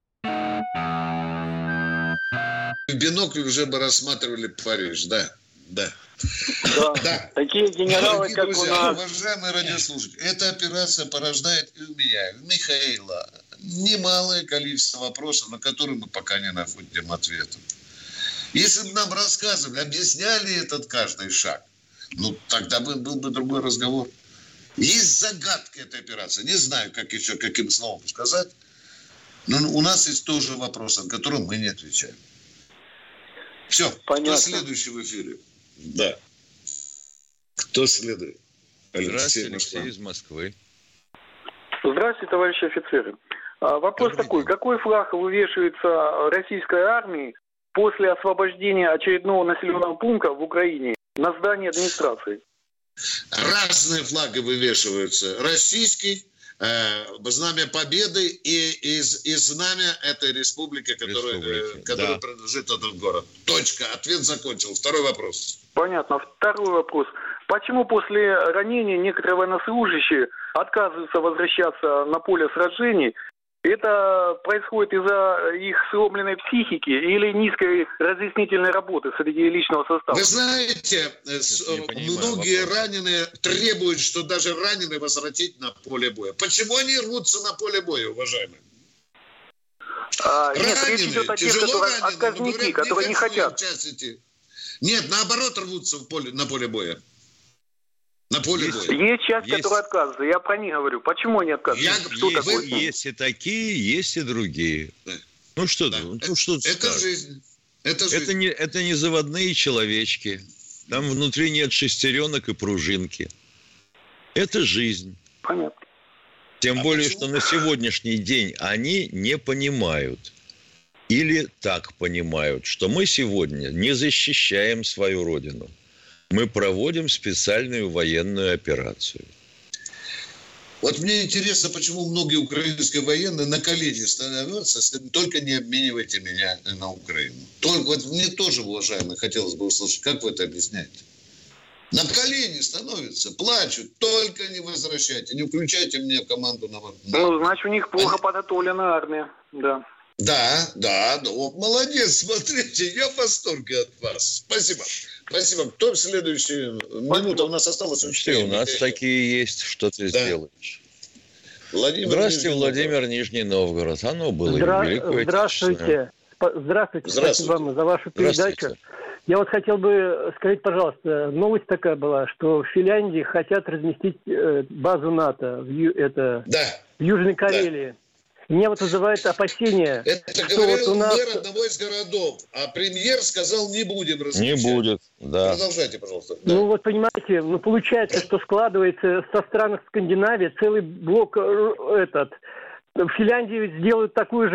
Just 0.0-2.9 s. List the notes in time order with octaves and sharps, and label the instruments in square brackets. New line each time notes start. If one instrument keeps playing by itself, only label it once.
[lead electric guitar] A3 D#4 [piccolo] F#5
[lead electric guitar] E2
[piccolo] G6
[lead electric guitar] B2 F5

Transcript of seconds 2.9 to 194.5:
в бинокль уже бы рассматривали Париж. Да. Да. Да. да. Такие генералы, Дорогие как друзья, у нас. Уважаемые радиослушатели, эта операция порождает и у меня, и у Михаила немалое количество вопросов, на которые мы пока не находим ответа. Если бы нам рассказывали, объясняли этот каждый шаг, ну, тогда бы был бы другой разговор. Есть загадка этой операции. Не знаю, как еще, каким словом сказать. Но у нас есть тоже вопрос, на который мы не отвечаем. Все. Понятно. Кто следующий в эфире? Да. Кто следует? Алексей Здравствуйте, Алексей из Москвы. Здравствуйте, товарищи офицеры. А, вопрос такой. Какой флаг вывешивается российской армии после освобождения очередного населенного пункта в Украине на здании администрации? Разные флаги вывешиваются. Российский, э, знамя Победы и, и, и знамя этой республики, которая, э, которая да. принадлежит этот город. Точка. Ответ закончил. Второй вопрос. Понятно. Второй вопрос. Почему после ранения некоторые военнослужащие отказываются возвращаться на поле сражений это происходит из-за их сломленной психики или низкой разъяснительной работы среди личного состава? Вы знаете, э, многие вопрос. раненые требуют, что даже раненые возвратить на поле боя. Почему они рвутся на поле боя, уважаемые? А, раненые, нет, речь идет о тех, которые отказники, говорят, которые не хотят. Нет, наоборот рвутся в поле, на поле боя. На поле есть, боя. Есть часть, есть... которая отказывается. Я про них говорю. Почему они отказываются? Я, что есть, такое? есть и такие, есть и другие. Да. Ну что, да. ну, это, что это скажешь? жизнь. Это, жизнь. это, не, это не заводные человечки. Там внутри нет шестеренок и пружинки. Это жизнь. Понятно. Тем а более, почему? что на сегодняшний день они не понимают или так понимают, что мы сегодня не защищаем свою родину. Мы проводим специальную военную операцию. Вот мне интересно, почему многие украинские военные на колени становятся, только не обменивайте меня на Украину. Только вот мне тоже, уважаемые, хотелось бы услышать, как вы это объясняете? На колени становятся, плачут, только не возвращайте, не включайте мне команду на Ну, значит, у них плохо подготовлена армия, да. Да, да, ну, молодец, смотрите, я в восторге от вас. Спасибо. Спасибо. Кто в следующую минуту у нас осталось? Что у нас такие есть, что ты да. сделаешь. Владимир Здравствуйте, Нижний Владимир Новгород. Нижний Новгород. Оно было Здра... Здравствуйте. Здравствуйте. Здравствуйте. Спасибо вам за вашу передачу. Я вот хотел бы сказать, пожалуйста, новость такая была, что в Финляндии хотят разместить э, базу НАТО в, это, да. в Южной Карелии. Да. Меня вот вызывает опасение. Это что говорил вот у нас... мэр одного из городов, а премьер сказал, не будем размещать. Не будет, да. Продолжайте, пожалуйста. Да. Ну вот понимаете, ну получается, что складывается со стран Скандинавии целый блок э, этот в Финляндии сделают такую